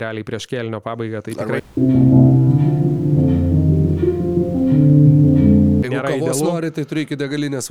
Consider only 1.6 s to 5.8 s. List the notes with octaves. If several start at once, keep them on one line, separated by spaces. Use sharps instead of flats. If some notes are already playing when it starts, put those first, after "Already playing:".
C3
C2
C2
C3
D3
F3
F3
D3
F2
F2
D#3
G3
F3
F4
F3
F3
C4
D3
D3
D3
F2
G#3